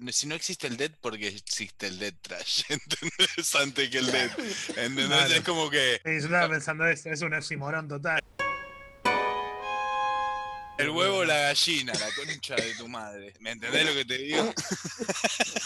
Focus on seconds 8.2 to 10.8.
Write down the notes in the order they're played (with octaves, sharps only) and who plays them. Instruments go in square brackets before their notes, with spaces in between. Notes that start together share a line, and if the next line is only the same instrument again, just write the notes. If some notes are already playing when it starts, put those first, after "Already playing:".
[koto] C#5
[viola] G#4 D#5 [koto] B4 D5 F#5
[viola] C5 G#5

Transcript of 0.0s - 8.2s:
Si no existe el dead, porque existe el dead trash, ¿entendés? Antes que el dead. ¿Entendés? Claro. Es como que Sí, yo estaba pensando eso, es un oximorón total.